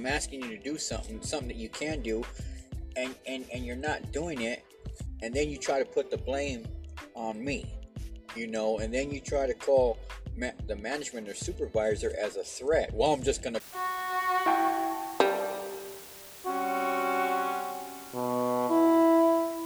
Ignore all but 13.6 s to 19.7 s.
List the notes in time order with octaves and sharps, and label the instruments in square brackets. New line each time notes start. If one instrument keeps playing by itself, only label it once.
[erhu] F#4
[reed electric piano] E4 G5 A5
[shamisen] G3
[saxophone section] G3 C4 C#4 [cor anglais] F#4
[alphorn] B2
E4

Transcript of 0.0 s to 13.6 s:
asking you to do something, something that you can do, and and and you're not doing it, and then you try to put the blame on me, you know, and then you try to call ma- the management or supervisor as a threat. Well, I'm just gonna